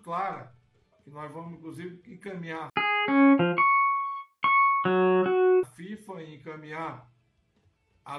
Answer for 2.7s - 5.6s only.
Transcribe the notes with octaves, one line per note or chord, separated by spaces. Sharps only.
G#4
C#4
F3
C#6
C#6
F#3
F#4